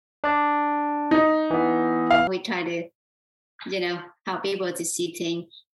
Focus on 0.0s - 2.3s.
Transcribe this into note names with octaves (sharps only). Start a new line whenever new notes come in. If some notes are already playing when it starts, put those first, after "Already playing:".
D4 D5
D#4
E3 B3
F5